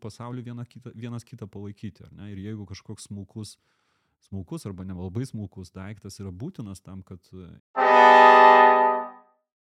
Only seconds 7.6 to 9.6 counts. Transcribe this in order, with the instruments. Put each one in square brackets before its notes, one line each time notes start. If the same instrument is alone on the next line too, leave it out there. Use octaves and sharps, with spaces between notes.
[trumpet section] G3 B3 G4 G#4 D#5 A5